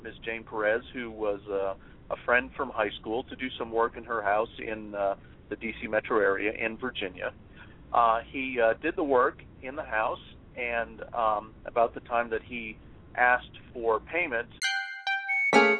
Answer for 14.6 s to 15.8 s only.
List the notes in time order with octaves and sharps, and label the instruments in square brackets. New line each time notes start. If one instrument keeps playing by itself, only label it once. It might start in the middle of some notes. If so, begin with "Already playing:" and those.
[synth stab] G5 F#6 C7
G5
[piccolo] C#7
[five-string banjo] A3 C#4 G#4 [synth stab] A#3 F6 B6 [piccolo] C#7